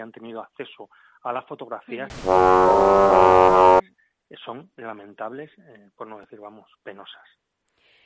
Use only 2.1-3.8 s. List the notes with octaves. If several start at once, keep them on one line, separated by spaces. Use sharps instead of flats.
F#2
G2
F#2
F#2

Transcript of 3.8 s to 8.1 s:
uh -huh. son lamentables, eh, por no decir, vamos, penosas.